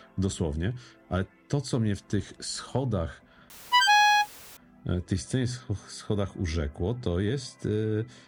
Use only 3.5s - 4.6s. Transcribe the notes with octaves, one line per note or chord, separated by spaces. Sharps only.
B5
G6
G#5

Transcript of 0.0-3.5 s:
dosłownie. Ale to, co mnie w tych schodach,